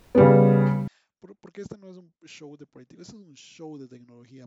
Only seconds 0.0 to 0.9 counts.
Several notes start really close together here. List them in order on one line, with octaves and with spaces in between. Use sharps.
B3 G3 C#3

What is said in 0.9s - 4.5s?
porque este no es un show de política, este es un show de tecnología.